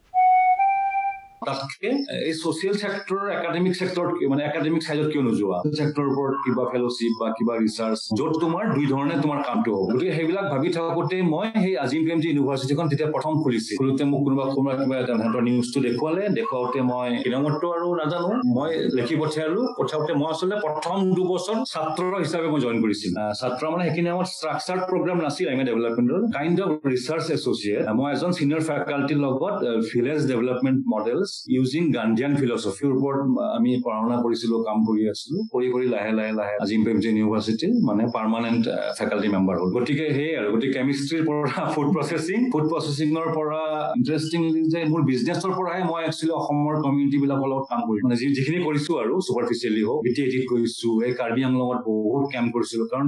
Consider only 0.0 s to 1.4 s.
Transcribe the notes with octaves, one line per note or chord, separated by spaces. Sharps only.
F#5
G5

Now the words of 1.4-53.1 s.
তাতকে এই ছচিয়েল চেক্টৰৰ একাডেমিক চেক্টৰত মানে একাডেমিক চাইডত কিয় নোযোৱা? চেক্টৰৰ ওপৰত কিবা ফেলোশ্বিপ বা কিবা ৰিচাৰ্চ য'ত তোমাৰ দুই ধৰণে তোমাৰ কামটো হ'ব। গতিকে সেইবিলাক ভাবি থাকোতে মই সেই আজিম প্ৰেমজী ইউনিভাৰ্চিটিখন তেতিয়া প্ৰথম খুলিছিল। খোলোতে মোক কোনোবা কোনোবা কিবা এটা সিহঁতৰ নিউজটো দেখুৱালে দেখুৱাওতে মই কিনামতটো আৰু নাজানো মই লিখি পঠিয়ালো। পঠিয়াওতে মই আচলতে প্ৰথম দুবছৰ ছাত্ৰ হিচাপে মই জইন কৰিছিলো। ছাত্ৰ মানে সেইখিনি সময়ত ষ্ট্ৰাকচাৰ প্ৰগ্ৰাম নাছিল এম এ ডেভেলপমেণ্টৰ কাইণ্ড অফ ৰিচাৰ্চ এছ'চিয়েট মই এজন চিনিয়ৰ ফেকাল্টিৰ লগত village development models using Gandhian ফিলচফিৰ ওপৰত আমি পঢ়া শুনা কৰিছিলো কাম কৰি আছিলো। কৰি কৰি লাহে লাহে লাহে আজিম প্ৰেমজী ইউনিভাৰ্চিটি মানে পাৰ্মানেণ্ট ফেকাল্টি মেম্বাৰ হ'ল। গতিকে সেই আৰু গতিকে কেমিষ্ট্ৰিৰ পৰা ফুড প্ৰচেছিং ফুড প্ৰচেছিঙৰ পৰা ইণ্টাৰেষ্টিংলি যে মোৰ বিজনেছৰ পৰাহে মই একচুৱেলি অসমৰ কমিউনিটি বিলাকৰ লগত কাম কৰিছো মানে যিখিনি কৰিছো আৰু চুপাৰফিচিয়েলি হওক বি টি এটিত কৰিছো এই কাৰ্বি আংলঙত বহুত কেম্প কৰিছিলো। কাৰণ